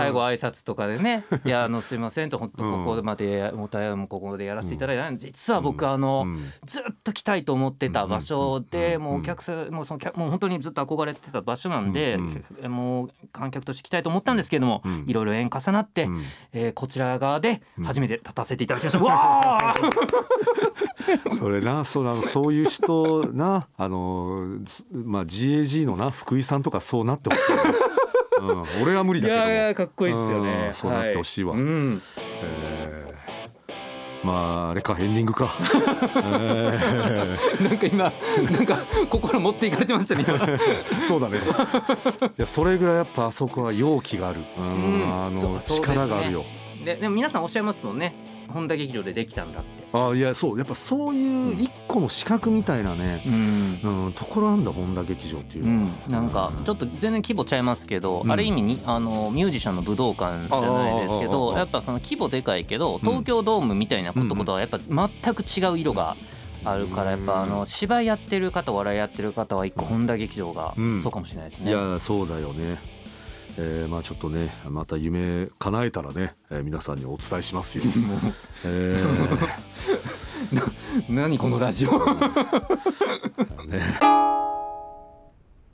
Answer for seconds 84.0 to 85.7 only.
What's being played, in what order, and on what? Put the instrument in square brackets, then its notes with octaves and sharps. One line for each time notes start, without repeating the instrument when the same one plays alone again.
[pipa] D4 E4 G#4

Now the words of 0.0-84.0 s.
最後挨拶とかでね「いやあのすいません」と本当ここまでもたもうここでやらせていただいた。ん。で実は僕、あの、うん。ずっと来たいと思ってた場所で、うん。もうお客さん。もうその客もう本当にずっと憧れてた場所なんで、うん。もう観客として来たいと思ったんですけども、うん。いろいろ縁重なって、うん。えーこちら側で初めて立たせていただきました。わー。それなそうあのそういう人な あのすまあ GAG のな福井さんとかそうなってほしい、うん、俺は無理いだけどいやかっこいいですようねん。そうなってほしいわ。はうん。えー。まああれかエンディングか、えなんか今なんか心持っていかれてましたね。そうだね。いやそれぐらいやっぱあそこは容器がある、うん。うん。あの力があるよ、ででも皆さんおっしゃいますもんね本田劇場でできたんだって。あいやそう。やっぱそういう一個の資格みたいなね、うん。うん、ところなんだ本田劇場っていううのは、ん、なんかちょっと全然規模ちゃいますけど、うん。ある意味にあのミュージシャンの武道館じゃないですけどあやっぱその規模でかいけど東京ドームみたいなことことはやっぱ全く違う色があるからやっぱあの芝居やってる方笑いやってる方は一個本田劇場がうん。そうかもしれないですね。いやそうだよねえーまあちょっとねまた夢叶えたらね、えー皆さんにお伝えしますよ、え何 このラジオ。ー ね